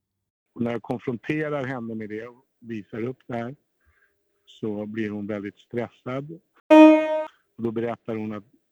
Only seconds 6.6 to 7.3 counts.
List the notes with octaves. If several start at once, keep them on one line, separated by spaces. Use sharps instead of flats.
D#4